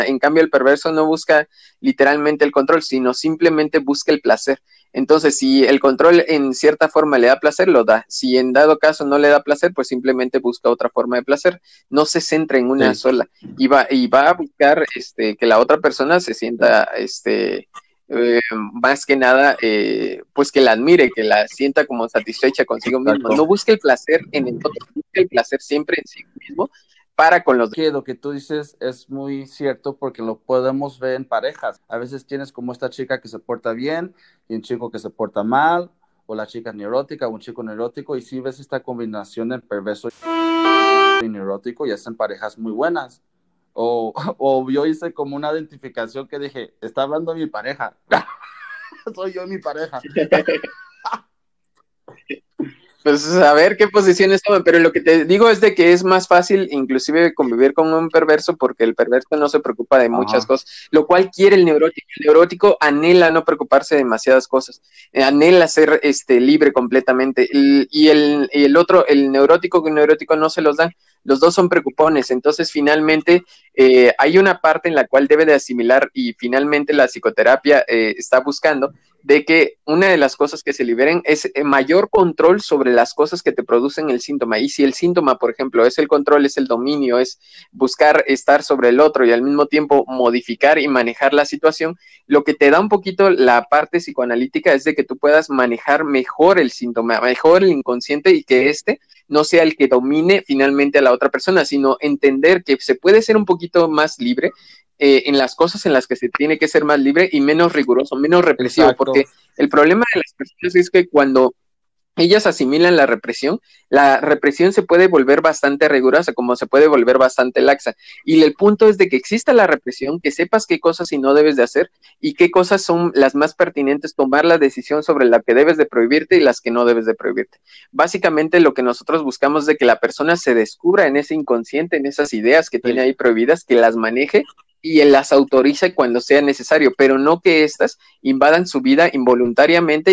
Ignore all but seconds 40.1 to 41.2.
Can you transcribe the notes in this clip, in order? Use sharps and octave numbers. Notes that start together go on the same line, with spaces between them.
E4
G4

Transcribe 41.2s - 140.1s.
y neurótico y hacen parejas muy buenas. O, o yo hice como una identificación que dije, está hablando mi pareja. Soy yo mi pareja. Pues a ver qué posiciones toman, pero lo que te digo es de que es más fácil inclusive convivir con un perverso porque el perverso no se preocupa de muchas cosas, lo cual quiere el neurótico. El neurótico anhela no preocuparse de demasiadas cosas, eh, anhela ser este libre completamente y, el, y el otro, el neurótico que el neurótico no se los dan los dos son preocupones, entonces finalmente eh, hay una parte en la cual debe de asimilar y finalmente la psicoterapia eh, está buscando de que una de las cosas que se liberen es eh, mayor control sobre las cosas que te producen el síntoma. Y si el síntoma, por ejemplo, es el control, es el dominio, es buscar estar sobre el otro y al mismo tiempo modificar y manejar la situación, lo que te da un poquito la parte psicoanalítica es de que tú puedas manejar mejor el síntoma, mejor el inconsciente y que éste no sea el que domine finalmente a la otra persona, sino entender que se puede ser un poquito más libre eh, en las cosas en las que se tiene que ser más libre y menos riguroso, menos represivo, porque el problema de las personas es que cuando ellas asimilan la represión, la represión se puede volver bastante rigurosa, como se puede volver bastante laxa. Y el punto es de que exista la represión, que sepas qué cosas y no debes de hacer y qué cosas son las más pertinentes, tomar la decisión sobre la que debes de prohibirte y las que no debes de prohibirte. Básicamente lo que nosotros buscamos es de que la persona se descubra en ese inconsciente, en esas ideas que tiene ahí prohibidas, que las maneje y él las autoriza cuando sea necesario, pero no que éstas invadan su vida involuntariamente